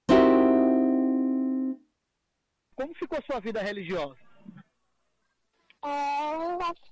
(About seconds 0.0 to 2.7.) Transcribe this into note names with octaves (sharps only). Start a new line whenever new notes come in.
C4 D#4 E4 F#4 G4 A#4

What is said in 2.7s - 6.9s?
Como ficou sua vida religiosa? É, eu ainda